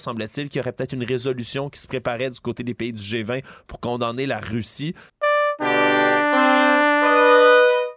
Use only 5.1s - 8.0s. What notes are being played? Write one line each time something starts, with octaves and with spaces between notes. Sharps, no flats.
D5
B2 D3 D4 G4
C4
B4 D#5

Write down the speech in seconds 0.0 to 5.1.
Semble-t-il qu'il y aurait peut-être une résolution qui se préparait du côté des pays du G20 pour condamner la Russie.